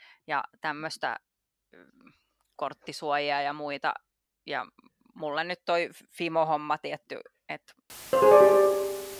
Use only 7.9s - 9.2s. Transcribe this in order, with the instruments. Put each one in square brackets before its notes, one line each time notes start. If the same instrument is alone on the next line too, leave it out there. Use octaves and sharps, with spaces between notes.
[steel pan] C5
G#4
D5
G4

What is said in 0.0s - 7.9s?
ja tämmöistä mm, korttisuojia ja muita. Ja mulle nyt toi Fimo-homma tietty, että